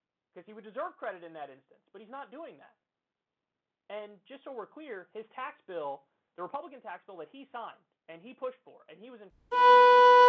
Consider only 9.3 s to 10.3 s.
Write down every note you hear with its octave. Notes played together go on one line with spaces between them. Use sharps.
B4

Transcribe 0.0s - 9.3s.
Because he would deserve credit in that instance. But he's not doing that. And just so we're clear, his tax bill the Republican tax bill that he signed and he pushed for and he was in